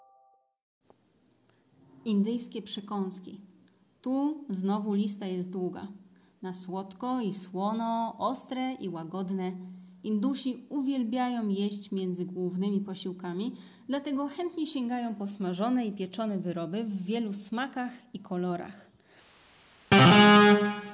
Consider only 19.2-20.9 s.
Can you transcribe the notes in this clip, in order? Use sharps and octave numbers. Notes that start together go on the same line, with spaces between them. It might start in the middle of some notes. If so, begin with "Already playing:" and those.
G3
C3
F3
G#3